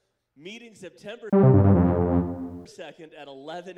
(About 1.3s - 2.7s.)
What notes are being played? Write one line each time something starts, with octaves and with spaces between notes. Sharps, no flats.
G3
C3
G2
G2
F2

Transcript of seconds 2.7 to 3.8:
2nd at 11